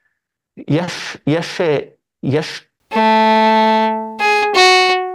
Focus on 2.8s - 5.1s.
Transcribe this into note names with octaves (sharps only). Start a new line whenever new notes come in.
A3
G#4
F#4